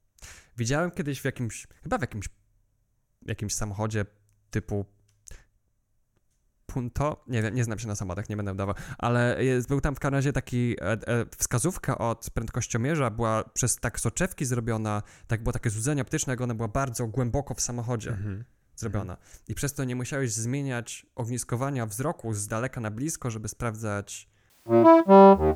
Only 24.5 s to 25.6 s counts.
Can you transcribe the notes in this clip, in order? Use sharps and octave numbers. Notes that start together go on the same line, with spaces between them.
A#2
E4
G3
D#2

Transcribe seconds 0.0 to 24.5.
widziałem kiedyś w jakimś, chyba w jakimś, jakimś samochodzie typu Punto, nie wiem, nie znam się na samochodach, nie będę udawał, ale jest, był tam w każdym razie taki, e, e, wskazówka od prędkościomierza była przez tak soczewki zrobiona, tak było takie złudzenie optyczne, jak ona była bardzo głęboko w samochodzie. Mhm zrobiona. I przez to nie musiałeś zmieniać ogniskowania wzroku z daleka na blisko, żeby sprawdzać